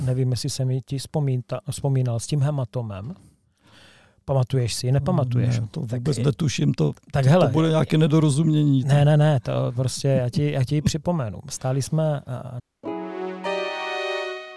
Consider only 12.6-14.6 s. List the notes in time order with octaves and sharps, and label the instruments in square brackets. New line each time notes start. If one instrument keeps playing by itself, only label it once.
[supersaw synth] F#3 [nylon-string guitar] C#4 E4 G#4
[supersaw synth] F#4 [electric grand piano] G4 D5 A#5 [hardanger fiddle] D#5